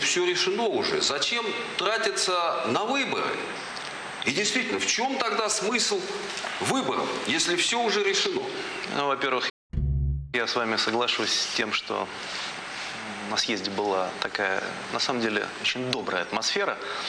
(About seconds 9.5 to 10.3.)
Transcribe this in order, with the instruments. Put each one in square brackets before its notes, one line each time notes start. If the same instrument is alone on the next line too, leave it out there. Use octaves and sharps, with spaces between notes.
[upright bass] C#2 B2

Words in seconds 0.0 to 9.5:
все решено уже, зачем тратиться на выборы? И действительно, в чем тогда смысл выборов, если все уже решено? Ну, во-первых,